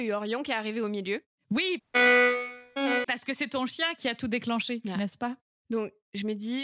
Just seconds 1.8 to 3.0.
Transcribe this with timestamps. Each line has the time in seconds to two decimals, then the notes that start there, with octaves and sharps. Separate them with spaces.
1.95 B3
2.76 C#4
2.87 B3